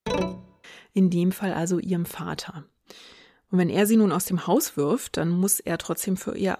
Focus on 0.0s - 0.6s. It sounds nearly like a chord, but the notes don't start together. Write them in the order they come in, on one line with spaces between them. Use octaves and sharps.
A3 B4 D4 F#3 E4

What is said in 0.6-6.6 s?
in dem Fall also ihrem Vater. Und wenn er sie nun aus dem Haus wirft, dann muss er trotzdem für ihr